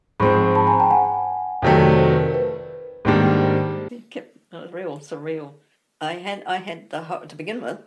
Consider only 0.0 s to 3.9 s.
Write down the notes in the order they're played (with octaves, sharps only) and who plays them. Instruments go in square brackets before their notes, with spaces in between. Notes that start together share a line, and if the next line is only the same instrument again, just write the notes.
[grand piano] G#2 F3 G#3 C4 [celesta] B5 C#6
[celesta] A5 B5
G#5 A#5
G5 A5
F#5 G#5
[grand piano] F2 C3 D#3 F#3 A3 [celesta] F5 G5
[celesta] C5 D5
C5 D5
C5
B4
A#4
B4
[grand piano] G#2 D#3 G3 A#3 D4
[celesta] C5